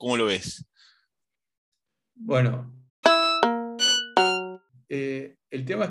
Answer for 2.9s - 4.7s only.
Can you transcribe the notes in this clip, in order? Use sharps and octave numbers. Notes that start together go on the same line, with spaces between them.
E4 E6
A#3
F#6
F#3 F6